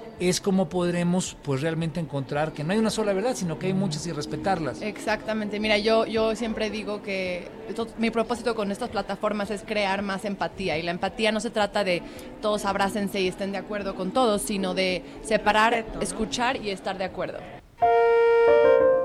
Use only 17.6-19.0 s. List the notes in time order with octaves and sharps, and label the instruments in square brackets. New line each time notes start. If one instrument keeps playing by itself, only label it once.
[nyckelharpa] A#4 [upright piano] F5
[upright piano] D5
C5
C5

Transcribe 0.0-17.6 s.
es como podremos pues realmente encontrar que no hay una sola verdad, sino que hay muchas y respetarlas. Exactamente, mira, yo, yo siempre digo que mi propósito con estas plataformas es crear más empatía y la empatía no se trata de todos abrácense y estén de acuerdo con todos, sino de separar, escuchar y estar de acuerdo.